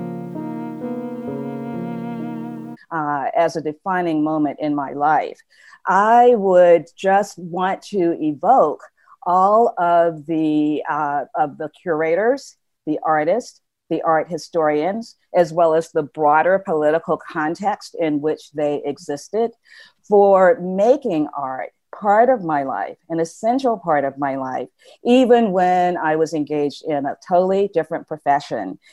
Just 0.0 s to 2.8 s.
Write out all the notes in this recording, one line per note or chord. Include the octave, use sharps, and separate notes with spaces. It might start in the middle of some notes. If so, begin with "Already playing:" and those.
Already playing: C#3 F3 A#3
A#3 D#4
A#3 B3
C#3
F3
D#4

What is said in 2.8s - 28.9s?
uh, as a defining moment in my life, I would just want to evoke all of the uh, of the curators, the artists, the art historians, as well as the broader political context in which they existed, for making art part of my life, an essential part of my life, even when I was engaged in a totally different profession